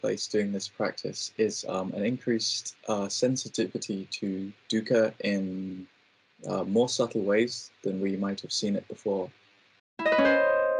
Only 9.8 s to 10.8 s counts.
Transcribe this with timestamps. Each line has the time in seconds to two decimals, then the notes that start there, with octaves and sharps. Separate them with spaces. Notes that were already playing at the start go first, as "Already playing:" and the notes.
9.99 E4
10.05 D#5
10.12 B4
10.18 C#4
10.25 C5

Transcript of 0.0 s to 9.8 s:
place during this practice is um, an increased uh, sensitivity to dukkha in uh, more subtle ways than we might have seen it before.